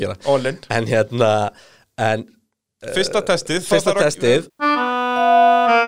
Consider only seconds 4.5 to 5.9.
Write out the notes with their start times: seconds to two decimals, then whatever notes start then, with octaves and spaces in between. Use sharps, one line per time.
4.61 D4
4.76 B3
5.16 F5
5.68 A#3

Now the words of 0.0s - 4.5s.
gera. en hérna en, Fyrsta testið, þá fyrsta þarf að- testið.